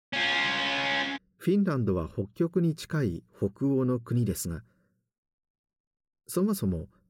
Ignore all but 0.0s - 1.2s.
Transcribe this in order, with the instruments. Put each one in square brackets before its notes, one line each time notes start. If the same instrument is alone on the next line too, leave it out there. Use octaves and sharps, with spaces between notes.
[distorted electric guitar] C#4 F4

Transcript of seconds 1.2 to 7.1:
フィンランドは北極に近い北欧の国ですが、そもそも